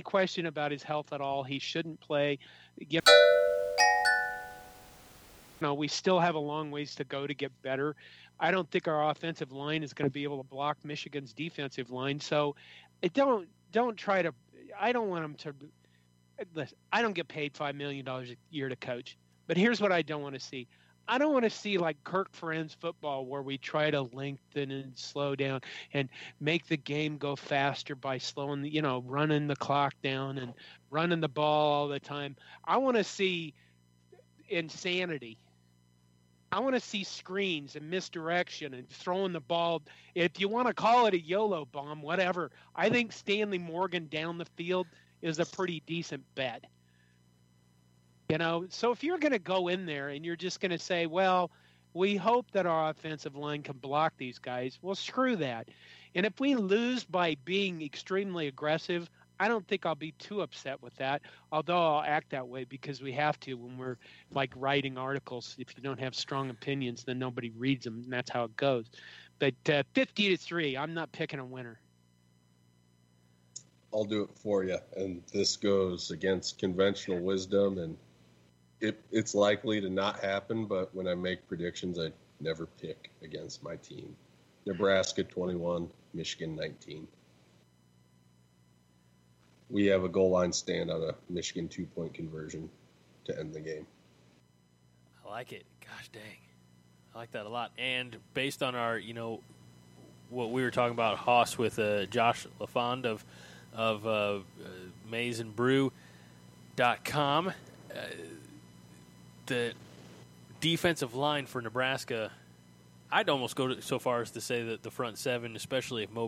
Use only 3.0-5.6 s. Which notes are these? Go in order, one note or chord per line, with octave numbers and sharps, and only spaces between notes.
B4 D5 E5 G5 E6 F#6
F#5 G#5 A#6
F#6 A6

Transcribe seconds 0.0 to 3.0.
question about his health at all, he shouldn't play. You